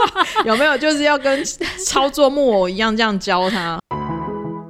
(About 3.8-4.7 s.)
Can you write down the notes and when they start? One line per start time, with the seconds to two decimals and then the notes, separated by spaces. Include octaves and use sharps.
3.91 D2 B5
4.09 E3
4.27 G#3
4.44 E3